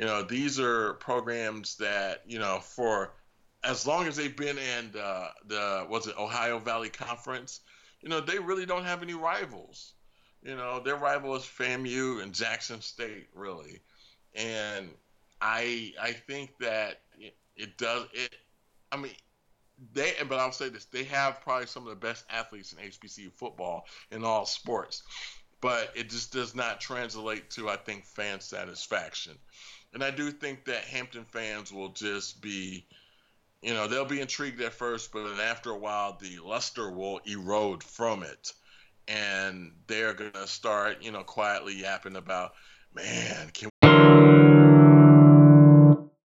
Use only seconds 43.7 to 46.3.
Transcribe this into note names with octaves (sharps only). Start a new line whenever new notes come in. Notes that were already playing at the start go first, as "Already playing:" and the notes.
D3 E3 F#3 A#4 C6